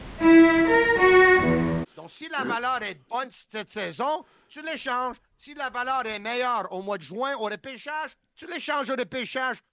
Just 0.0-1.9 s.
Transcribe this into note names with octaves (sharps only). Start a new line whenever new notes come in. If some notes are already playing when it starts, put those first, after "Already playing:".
E4
A#4
F#4
E2